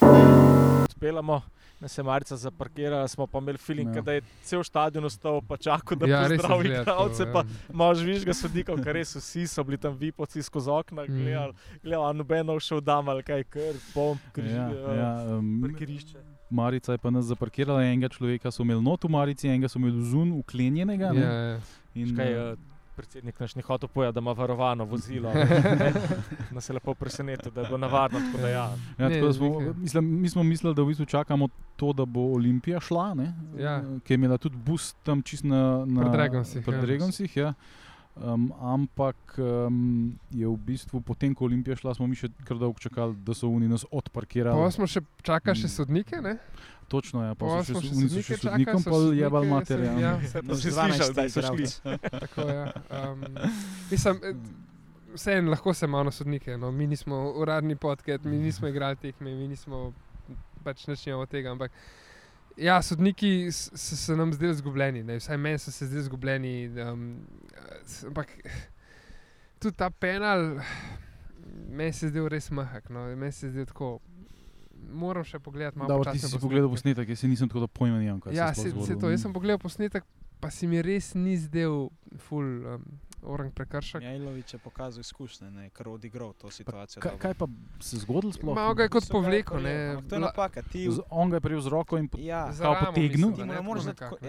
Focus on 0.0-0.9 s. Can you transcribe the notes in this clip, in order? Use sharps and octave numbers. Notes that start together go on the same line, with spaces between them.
F#2 C#3 G#3 B3 D4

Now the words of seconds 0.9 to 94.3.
odpeljamo, da se marica zaparkira, smo pa imeli feeling, Ja. ja. da je cel stadion ostal pa čakal, da Ja, je pozdravi izgleda tako, igralce, ja. pa malo žvižga sodnikov, ker res vsi so bili tam vipoci skozi okna, Mm. gledali, gledali, a nobeno šel dam ali kaj, ker pomp, križ, ja, ja, ja, um, parkirišče. Marica je pa nas zaparkirala, enega človeka so imeli not v Marici, enega so imeli zun, uklenjenega. ne. Ja, ja. In, Kaj, eh, uh, predsednik naš ni hotel povedati, da ima varovano vozilo. Nas je lepo presenetil, da je bilo navarno. Tako da ja. Ja, tako da smo, mislim, mi smo mislili, da v bistvu čakamo to, da bo Olimpija šla, ne, Ja. ki je imela tudi bus tam čist na, na pri ja. Dragonsih, ja. Um, ampak um, je v bistvu potem, ko je Olimpija šla, smo mi še kar dolgo čakali, da so oni nas odparkirali. Pa smo še čakali še Mm. sodnike, ne? Točno, ja, pa Pa so še, še so sodnike še sodnikom čakali, so pa sodnike, jebal se- mater. Ja. Se si 12 slišal, da so šli. igralcev. Tako, ja. um, mislim, eh, vseeno lahko se malo sodnike. No. Mi nismo uradni podcast, mi nismo igrali tekme, mi nismo pač nič od tega. Ampak ja, sodniki so se nam zdeli izgubljeni, ne. vsaj meni so se zdeli izgubljeni. Um, ampak tudi ta penal, meni se je zdel res mahak. No. Meni se je zdel tako. Moram še pogledati malo. Dobro, ti si si pogledal posnetek, jaz nisem tako kaj Ja, se se, se to. Jaz sem pogledal posnetek, pa si mi res ni zdel ful um, orang prekršek. Jajlovič je pokazal izkušnje, ne, kar odigral to situacijo. Kaj, kaj pa se je zgodilo sploh? Malo ga je kot So povleko. Ne, ampak To je napaka. Ti, Z- On ga je prijel z roko in pot- ja, potegnil? da ne, ne tako ko- nekako, ne.